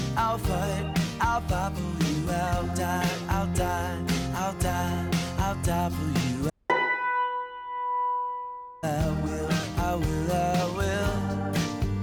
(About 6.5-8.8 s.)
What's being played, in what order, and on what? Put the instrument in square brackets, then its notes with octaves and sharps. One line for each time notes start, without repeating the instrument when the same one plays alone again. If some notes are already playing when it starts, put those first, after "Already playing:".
[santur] B4 B5